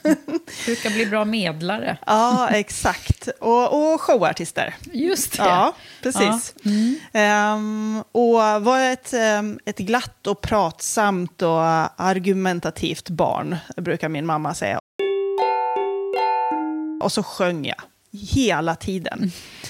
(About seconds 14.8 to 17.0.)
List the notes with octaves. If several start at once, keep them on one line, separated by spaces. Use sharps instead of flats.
G4
B4 F#5 A5
G4
B4 F#5 A5
D#4